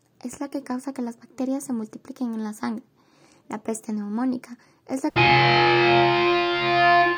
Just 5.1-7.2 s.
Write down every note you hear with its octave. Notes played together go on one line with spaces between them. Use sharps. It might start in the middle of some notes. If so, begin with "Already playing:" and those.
F4 G#5